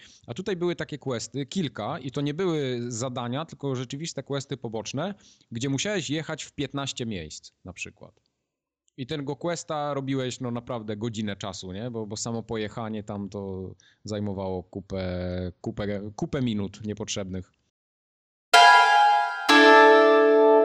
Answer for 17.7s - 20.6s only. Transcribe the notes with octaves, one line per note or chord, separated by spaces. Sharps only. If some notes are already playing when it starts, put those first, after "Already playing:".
F5 G5 G#5 B5
D4 E4 A4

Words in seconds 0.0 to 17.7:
A tutaj były takie questy, kilka i to nie były zadania, tylko rzeczywiste questy poboczne, gdzie musiałeś jechać w 15 miejsc na przykład. I tego questa robiłeś no naprawdę godzinę czasu, nie? Bo, bo samo pojechanie tam to zajmowało kupę, kupę, kupę minut niepotrzebnych.